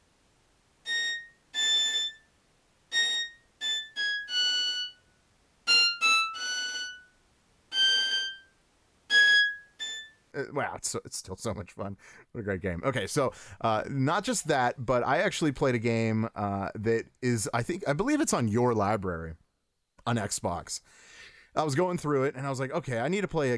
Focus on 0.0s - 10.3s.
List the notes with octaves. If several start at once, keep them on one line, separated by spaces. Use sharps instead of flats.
A#6
A6
A#6
A6
G#6
F#6
F6
E6
F#6
G6
G#6
A6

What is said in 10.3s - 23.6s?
Uh, Wow, it's so, it's still so much fun. What a great game. Okay, so uh, not just that, but I actually played a game uh, that is I think I believe it's on your library on Xbox. I was going through it and I was like, okay, I need to play a